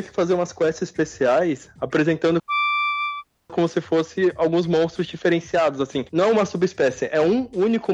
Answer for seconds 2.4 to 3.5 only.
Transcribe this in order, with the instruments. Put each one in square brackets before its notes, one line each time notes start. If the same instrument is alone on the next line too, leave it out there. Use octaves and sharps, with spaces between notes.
[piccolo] D6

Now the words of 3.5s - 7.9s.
como se fosse alguns monstros diferenciados, assim. Não é uma subespécie, é um único